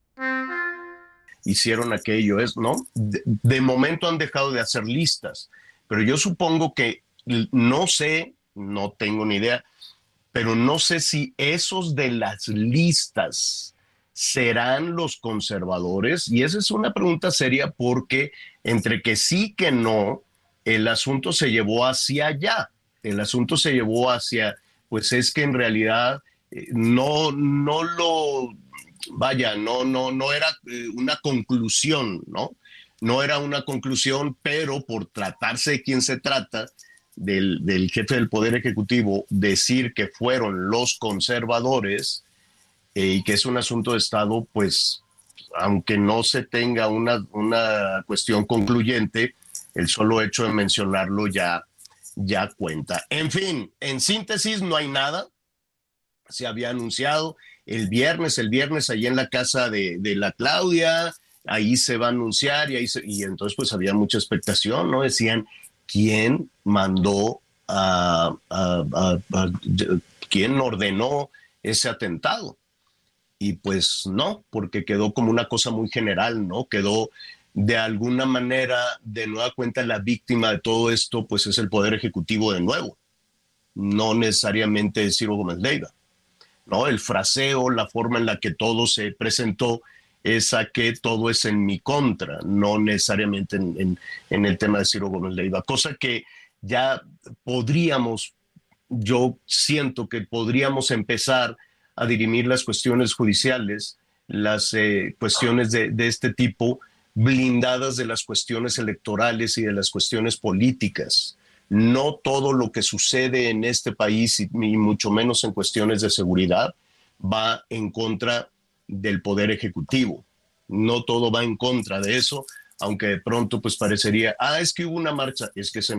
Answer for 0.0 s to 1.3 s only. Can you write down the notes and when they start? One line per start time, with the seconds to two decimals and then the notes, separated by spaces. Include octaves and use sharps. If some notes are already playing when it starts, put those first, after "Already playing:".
0.20 C4
0.49 F4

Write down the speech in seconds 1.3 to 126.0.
hicieron aquello, es, ¿no? De, de, momento han dejado de hacer listas, pero yo supongo que no sé, no tengo ni idea, pero no sé si esos de las listas serán los conservadores, y esa es una pregunta seria porque entre que sí que no, el asunto se llevó hacia allá, el asunto se llevó hacia pues es que en realidad no, no lo, vaya, no, no, no era eh, una conclusión, ¿no? No era una conclusión, pero por tratarse de quien se trata, del, del jefe del Poder Ejecutivo, decir que fueron los conservadores eh, y que es un asunto de Estado, pues aunque no se tenga una, una cuestión concluyente, el solo hecho de mencionarlo ya ya cuenta. En fin, en síntesis, no hay nada. Se había anunciado el viernes, el viernes allí en la casa de, de la Claudia, ahí se va a anunciar y, ahí se- y entonces pues había mucha expectación, ¿no? Decían, ¿quién mandó a, quién ordenó ese atentado? Y pues no, porque quedó como una cosa muy general, ¿no? Quedó de alguna manera, de nueva cuenta, la víctima de todo esto, pues es el Poder Ejecutivo de nuevo, no necesariamente Ciro Gómez Leiva. ¿No? El fraseo, la forma en la que todo se presentó es a que todo es en mi contra, no necesariamente en, el tema de Ciro Gómez Leiva, cosa que ya podríamos, yo siento que podríamos empezar a dirimir las cuestiones judiciales, las eh, cuestiones de este tipo, blindadas de las cuestiones electorales y de las cuestiones políticas. No todo lo que sucede en este país, y, mucho menos en cuestiones de seguridad, va en contra del poder ejecutivo. No todo va en contra de eso, aunque de pronto pues parecería, ah, es que hubo una marcha, es que es en